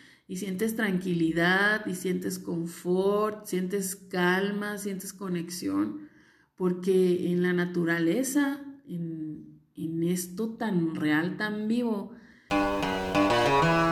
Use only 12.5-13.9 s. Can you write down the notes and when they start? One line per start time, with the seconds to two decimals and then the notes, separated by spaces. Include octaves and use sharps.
12.51 G2
12.82 F#2
13.15 G2
13.30 A#2
13.46 C#3
13.62 E3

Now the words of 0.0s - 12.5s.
y sientes tranquilidad y sientes confort, sientes calma, sientes conexión, porque en la naturaleza, en, en esto tan real, tan vivo,